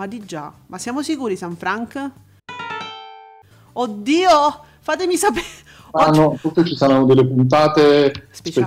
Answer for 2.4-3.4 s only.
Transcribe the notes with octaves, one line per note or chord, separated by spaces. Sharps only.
B4
A#4
A4
G5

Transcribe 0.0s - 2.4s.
Ma di già, ma siamo sicuri, San Frank?